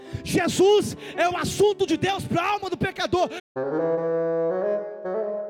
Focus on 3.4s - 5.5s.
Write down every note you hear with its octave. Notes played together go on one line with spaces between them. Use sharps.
C3
C#3
D#3
E3
E3
F#3
G#3
F#3
A3
G#3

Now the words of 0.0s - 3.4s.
Jesus é o assunto de Deus para a alma do pecador.